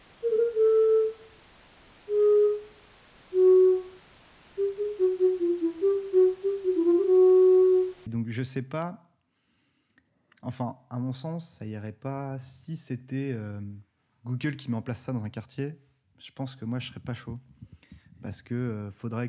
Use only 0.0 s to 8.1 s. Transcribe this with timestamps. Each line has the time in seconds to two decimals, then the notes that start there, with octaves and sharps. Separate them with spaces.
0.23 A#4
0.30 A4
0.37 A#4
0.54 A4
2.09 G#4
3.33 F#4
4.57 G4
4.78 G#4
4.99 F#4
5.19 F#4
5.40 F4
5.61 E4
5.82 G4
6.13 F#4
6.43 G4
6.64 F#4
6.76 E4
6.85 F4
6.98 G4
7.05 F#4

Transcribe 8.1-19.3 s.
donc, je sais pas. Enfin, à mon sens, ça irait pas si c'était euh, Google qui met en place ça dans un quartier. Je pense que moi, je serais pas chaud. Parce que euh, faudrait